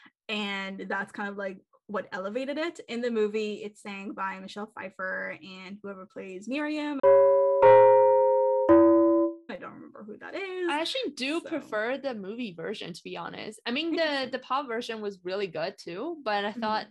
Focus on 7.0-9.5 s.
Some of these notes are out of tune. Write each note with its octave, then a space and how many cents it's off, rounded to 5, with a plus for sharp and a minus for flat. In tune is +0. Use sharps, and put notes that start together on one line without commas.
G4 +15 C#5 +0 B5 +0
G#4 -10 C5 +0 A#5 +0
E4 +25 D5 -35 B5 +45